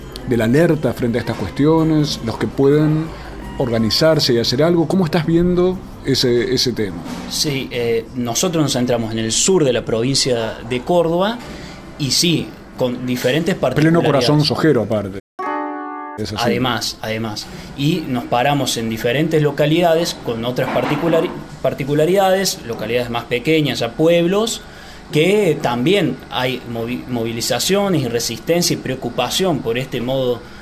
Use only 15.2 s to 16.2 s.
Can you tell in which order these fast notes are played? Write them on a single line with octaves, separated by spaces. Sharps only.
F#4 G#4 D4